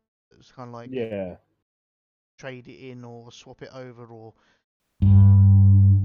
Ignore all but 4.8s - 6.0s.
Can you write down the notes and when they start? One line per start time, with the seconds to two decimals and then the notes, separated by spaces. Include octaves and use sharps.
5.02 G2